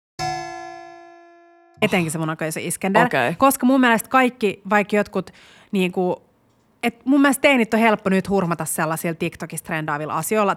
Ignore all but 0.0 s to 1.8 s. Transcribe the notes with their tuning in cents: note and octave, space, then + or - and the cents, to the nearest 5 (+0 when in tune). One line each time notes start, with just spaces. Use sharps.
F4 -35 F#5 +0 A5 +0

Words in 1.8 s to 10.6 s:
Etenkin se munakoiso Iskender. Okei. Koska mun mielestä kaikki, vaikka jotkut niin kuin, et mun mielestä teinit on helppo nyt hurmata sellaisilla TikTokissa trendaavilla asioilla.